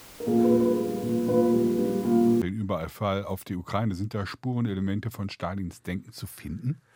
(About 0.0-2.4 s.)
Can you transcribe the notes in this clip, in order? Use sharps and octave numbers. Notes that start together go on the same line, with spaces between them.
A#4
A#2 G#4
B4
G3
B4
G3
A#2
A#2 B4
G3
G3
A#2